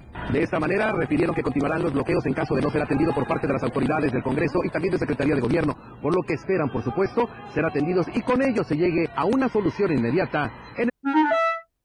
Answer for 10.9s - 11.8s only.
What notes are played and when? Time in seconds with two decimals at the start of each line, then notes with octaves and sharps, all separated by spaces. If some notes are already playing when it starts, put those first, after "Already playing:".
11.05 C#4
11.13 D#4
11.22 D4
11.31 E5